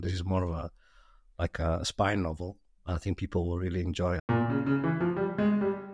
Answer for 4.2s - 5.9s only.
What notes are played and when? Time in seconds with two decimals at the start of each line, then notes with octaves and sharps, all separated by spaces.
4.29 A#2
4.50 C#3
4.66 C#3
4.84 E3
5.00 F3
5.16 G3
5.38 G#3
5.61 G3